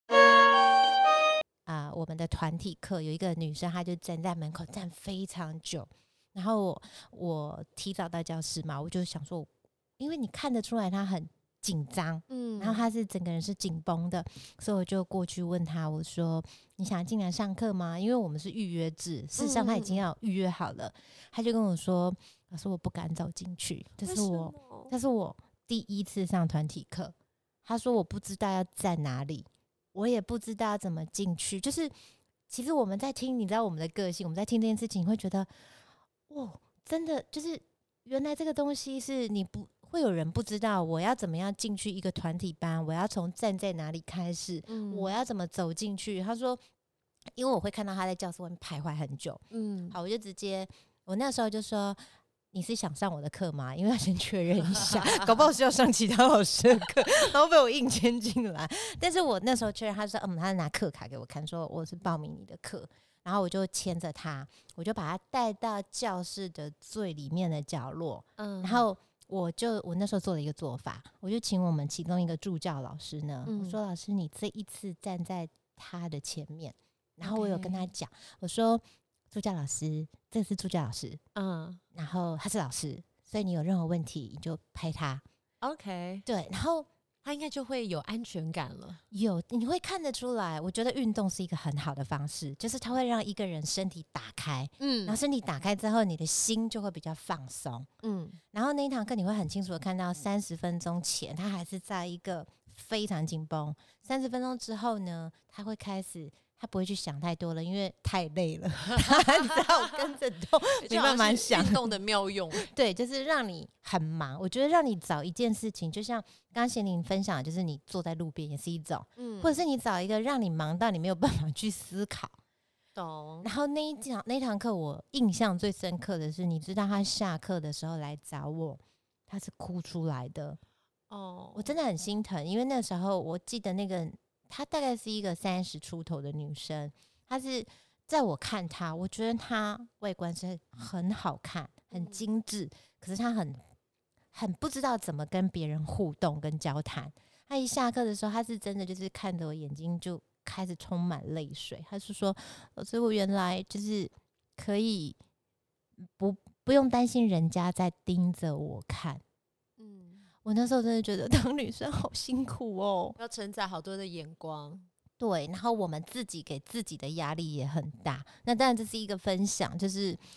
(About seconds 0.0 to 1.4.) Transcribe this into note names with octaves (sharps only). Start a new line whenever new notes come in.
A#3 C#5
G5
D#5 D#6